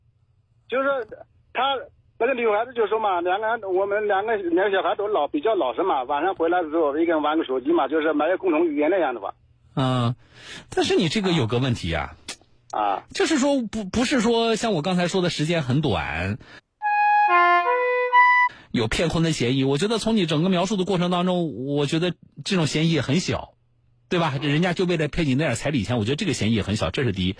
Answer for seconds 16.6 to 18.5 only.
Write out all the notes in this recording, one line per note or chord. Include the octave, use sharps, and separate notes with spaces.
G#5
F4
B4
B5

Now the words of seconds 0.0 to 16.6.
就是他。那个女孩子就说嘛，两个人我们两个两个小孩都老比较老实嘛，晚上回来的时候一个人玩个手机嘛，就是没有共同语言那样的吧。嗯，但是你这个有个问题呀，啊， 就是说不不是说像我刚才说的时间很短，